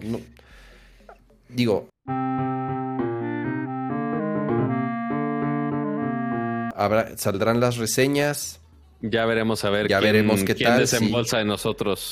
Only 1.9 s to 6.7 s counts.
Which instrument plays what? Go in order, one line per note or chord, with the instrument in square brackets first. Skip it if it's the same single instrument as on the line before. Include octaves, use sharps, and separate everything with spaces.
[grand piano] C3 [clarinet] C4
[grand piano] C3
C3
[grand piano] A#2 [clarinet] A#3
[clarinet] D4
[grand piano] C3 [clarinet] D#4
[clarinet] C4
[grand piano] D3 [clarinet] A#3
[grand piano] D#3
[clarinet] G#3
[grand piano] D3
[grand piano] A#2 [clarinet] A#3
[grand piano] C3 [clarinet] G#3
[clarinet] A#3
[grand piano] D3
D3
[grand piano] D3 [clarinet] A#3
[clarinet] G#3
[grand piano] C3 [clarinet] A#3
[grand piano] A#2